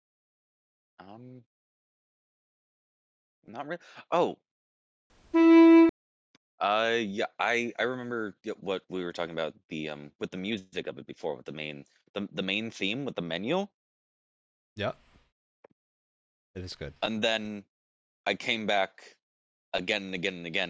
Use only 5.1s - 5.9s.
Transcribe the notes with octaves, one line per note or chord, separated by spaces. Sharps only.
E4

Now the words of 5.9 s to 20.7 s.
Uh, yeah, I I remember y- what we were talking about the um with the music of it before with the main the the main theme with the menu, Yeah. It is good. and then I came back again and again and again.